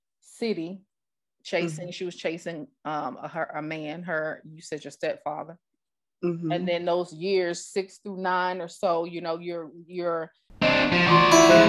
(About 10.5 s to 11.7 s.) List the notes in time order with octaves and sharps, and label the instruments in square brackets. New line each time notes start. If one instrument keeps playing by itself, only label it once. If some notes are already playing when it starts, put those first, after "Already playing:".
[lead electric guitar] C4 D4 [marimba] D#5
[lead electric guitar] F3
[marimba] E3 F4 C6 [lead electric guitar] F#4 D5
[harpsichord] E4
[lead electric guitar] F3 G#3 [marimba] C5 E5 F#6